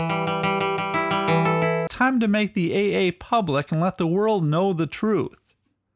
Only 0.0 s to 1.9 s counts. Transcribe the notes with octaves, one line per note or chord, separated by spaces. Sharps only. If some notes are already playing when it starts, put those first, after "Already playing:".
Already playing: E3
G3
G3
G3
G3
G3
E4
G3
E3
A4
E4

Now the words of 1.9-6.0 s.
time to make the AA public and let the world know the truth.